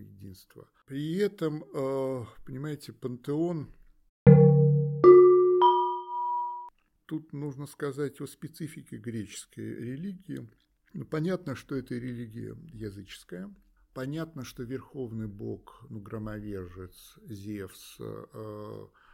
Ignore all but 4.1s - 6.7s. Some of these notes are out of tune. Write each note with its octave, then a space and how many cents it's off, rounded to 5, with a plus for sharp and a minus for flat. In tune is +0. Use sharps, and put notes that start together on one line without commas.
D3 -25
F#4 -35
B5 -35